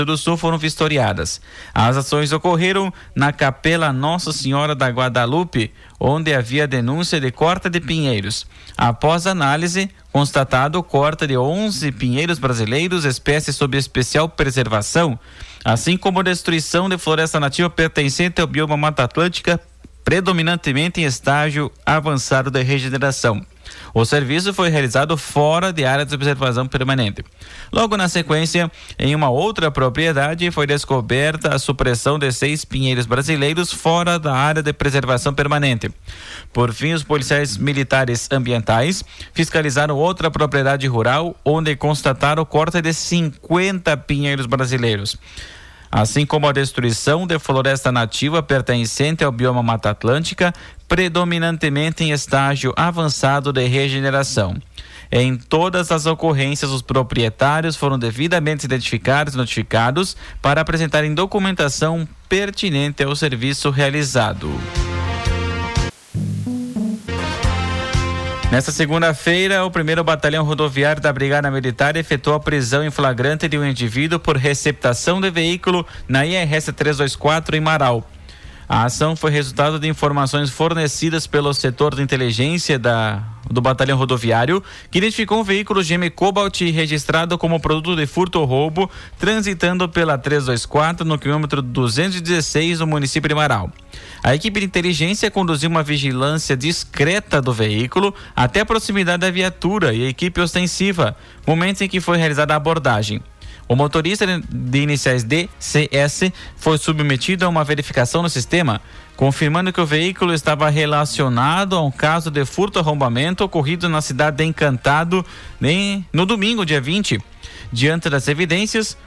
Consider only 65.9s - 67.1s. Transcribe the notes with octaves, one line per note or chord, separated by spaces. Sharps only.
G#2 D#3 G3
B3
G3 A3